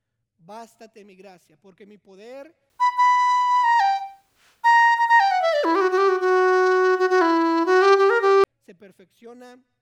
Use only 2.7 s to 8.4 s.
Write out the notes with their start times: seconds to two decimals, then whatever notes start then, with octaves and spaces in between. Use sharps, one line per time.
2.80 B5
2.98 B5
3.64 A#5
3.80 G5
4.64 A#5
4.98 A#5
5.09 A#5
5.20 G5
5.31 F#5
5.42 E5
5.53 D5
5.64 E4
5.75 G4
5.81 F#4
5.91 F#4
5.98 G4
6.09 F#4
6.20 F#4
6.99 F#4
7.10 F#4
7.21 E4
7.66 F#4
7.82 G4
7.98 G4
8.10 A#4
8.22 G4